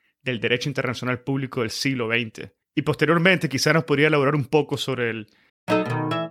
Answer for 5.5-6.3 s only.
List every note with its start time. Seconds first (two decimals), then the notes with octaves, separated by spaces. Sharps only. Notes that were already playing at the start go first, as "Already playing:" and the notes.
5.68 F#3 D#4 A4
5.86 B2 D#3
6.11 E3 E5